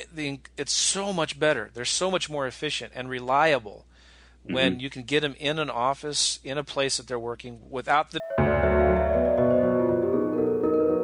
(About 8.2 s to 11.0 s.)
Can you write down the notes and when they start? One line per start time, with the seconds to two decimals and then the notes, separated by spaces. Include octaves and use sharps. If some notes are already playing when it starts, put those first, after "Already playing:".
Already playing: E5
8.30 C#5
8.38 D2
8.47 D5
8.63 F#3 E5
8.80 F5
8.89 F#3
8.96 E5
9.09 D5
9.13 B3 D#5
9.25 D5
9.38 B2 D#5
9.51 C5
9.63 F#3 F#4
9.80 F4
9.89 B2
10.02 G4
10.13 D#4 G#4
10.33 A#4
10.38 F#3 A4
10.63 D#4 A#4
10.74 A#4
10.80 B4
10.88 F#3